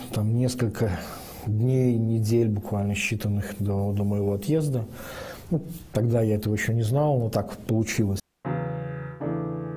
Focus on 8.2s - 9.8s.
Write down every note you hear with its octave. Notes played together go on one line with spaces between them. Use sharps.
E2 C#3 F#3
E2 C#3 E3 A3 D4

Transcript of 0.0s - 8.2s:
там, несколько дней, недель, буквально считанных до, до моего отъезда. Ну, тогда я этого еще не знал, но так получилось.